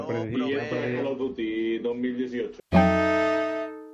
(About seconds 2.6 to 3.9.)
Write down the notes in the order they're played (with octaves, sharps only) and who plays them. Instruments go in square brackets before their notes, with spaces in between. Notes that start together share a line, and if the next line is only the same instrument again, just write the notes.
[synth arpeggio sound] F2 F#3 G5 [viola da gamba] D#4 A4 [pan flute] E5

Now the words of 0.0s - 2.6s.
esto es Call of Duty 2018,